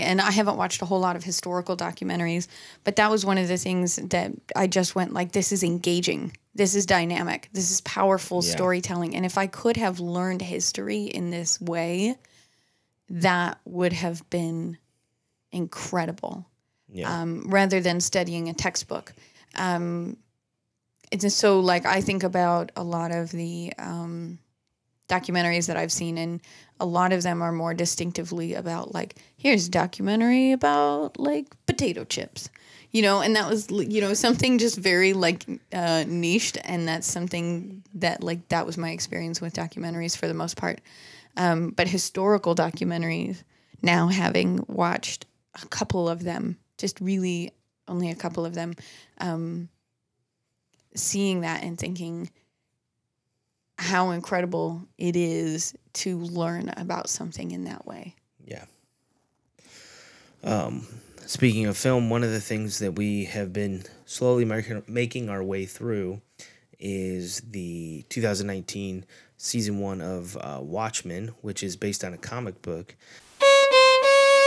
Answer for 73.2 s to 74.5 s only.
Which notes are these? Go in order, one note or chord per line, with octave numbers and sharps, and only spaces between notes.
C#5
C5
C#5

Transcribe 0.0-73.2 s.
And I haven't watched a whole lot of historical documentaries, but that was one of the things that I just went like, this is engaging. This is dynamic. This is powerful Yeah. storytelling. And if I could have learned history in this way, that would have been incredible Yeah. um, rather than studying a textbook. Um, it's just so like I think about a lot of the um, documentaries that I've seen, and a lot of them are more distinctively about like here's a documentary about like potato chips, you know, and that was you know something just very like uh, niched, and that's something that like that was my experience with documentaries for the most part. Um, but historical documentaries, now having watched a couple of them, just really only a couple of them, um, seeing that and thinking how incredible it is to learn about something in that way. Yeah. Um, speaking of film, one of the things that we have been slowly making our way through is the 2019 season one of uh, Watchmen, which is based on a comic book.